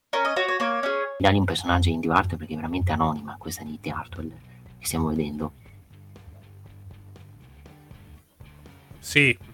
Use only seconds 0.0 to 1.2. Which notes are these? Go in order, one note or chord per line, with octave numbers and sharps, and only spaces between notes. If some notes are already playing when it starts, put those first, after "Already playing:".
C#4 A#4
D#5
F#4 C#5
C#5
A#3 C#5
C#4 G#4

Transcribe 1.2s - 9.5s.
dargli un personaggio a Indy Hartwell perché è veramente anonima questa di Indy Hartwell che stiamo vedendo. Sì,